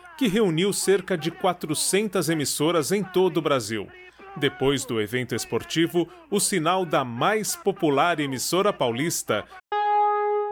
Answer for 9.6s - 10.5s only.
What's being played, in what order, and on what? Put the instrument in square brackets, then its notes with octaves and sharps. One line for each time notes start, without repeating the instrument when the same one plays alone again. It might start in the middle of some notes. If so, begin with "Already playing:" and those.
[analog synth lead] G#4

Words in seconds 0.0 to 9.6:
que reuniu cerca de 400 emissoras em todo o Brasil. Depois do evento esportivo, o sinal da mais popular emissora paulista